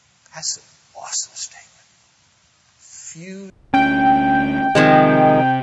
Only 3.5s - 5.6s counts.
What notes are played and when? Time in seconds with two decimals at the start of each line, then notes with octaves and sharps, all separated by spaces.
3.74 D2 C#4 G5
4.75 C3 D#3 F3 G#3 C4